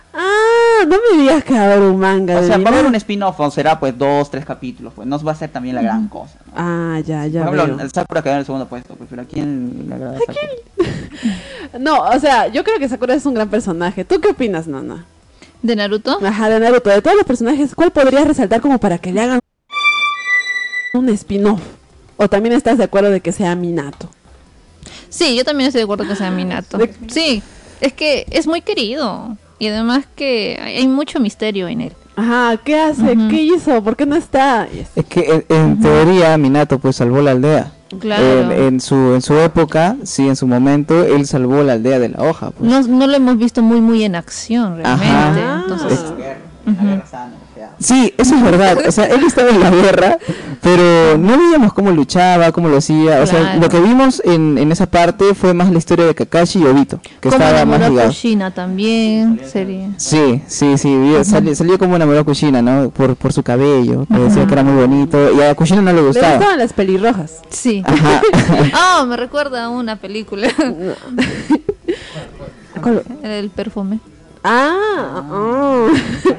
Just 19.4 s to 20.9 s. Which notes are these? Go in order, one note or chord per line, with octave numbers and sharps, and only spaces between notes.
D6
B6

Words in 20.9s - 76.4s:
un spin-off? ¿O también estás de acuerdo de que sea Minato? Sí, yo también estoy de acuerdo que sea Minato. De- Sí, es que es muy querido. Y además que hay mucho misterio en él. Ajá, ¿qué hace? ¿Qué hizo? ¿Por qué no está? Es que en, en teoría Minato pues salvó la aldea. Claro. Él, en su en su época, sí, en su momento, él salvó la aldea de la hoja. Pues. No, no lo hemos visto muy muy en acción realmente. Ajá. Entonces, La guerra sana, Sí, eso es verdad. O sea, él estaba en la guerra, pero no veíamos cómo luchaba, cómo lo hacía. O sea, lo que vimos en, en esa parte fue más la historia de Kakashi y Obito, que como estaba más enamoró a ligado. Kushina también sería. Sí, sí, sí, vi- sali- salió como enamorado a Kushina, ¿no? Por, por su cabello, que decía que era muy bonito, y a Kushina no le Le gustaba. gustaban las pelirrojas. Sí. Ajá. Ah, me recuerda a una película. ¿Cuál? El perfume. Ah, ah.